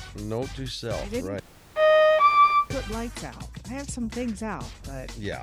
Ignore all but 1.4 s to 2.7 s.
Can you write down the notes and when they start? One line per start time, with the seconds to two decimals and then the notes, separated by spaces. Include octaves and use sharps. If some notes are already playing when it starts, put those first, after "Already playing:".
1.77 D#5
2.22 D6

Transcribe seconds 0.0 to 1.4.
Note to self. I didn't right?